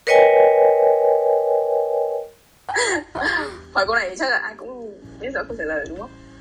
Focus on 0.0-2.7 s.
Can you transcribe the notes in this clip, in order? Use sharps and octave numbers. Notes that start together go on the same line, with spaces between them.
A#4 B4 C#5 D#5 G5 G#5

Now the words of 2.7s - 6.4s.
hỏi câu này chắc là ai cũng biết rõ câu trả lời đúng không